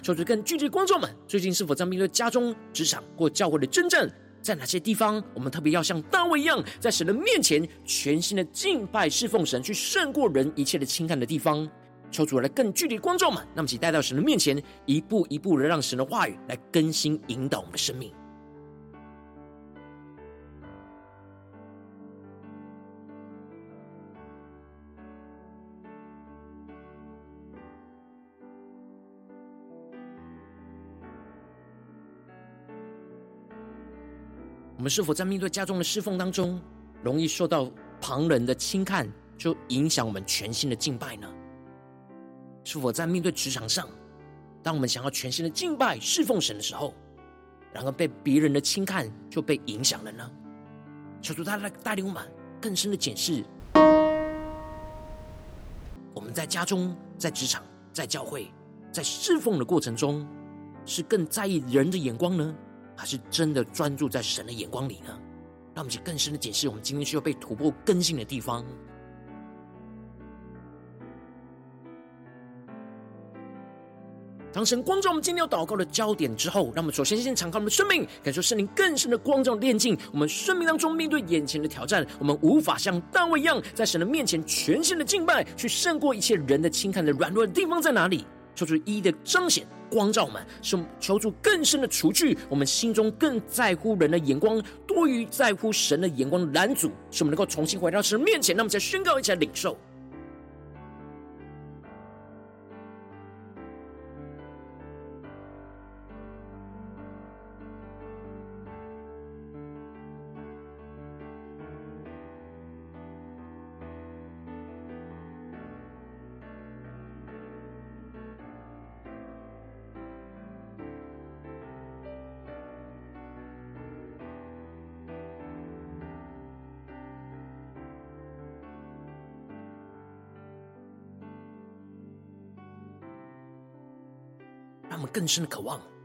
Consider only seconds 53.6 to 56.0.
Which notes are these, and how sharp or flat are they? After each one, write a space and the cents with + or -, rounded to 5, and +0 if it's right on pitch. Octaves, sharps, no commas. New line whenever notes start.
D#4 +0 C#6 +0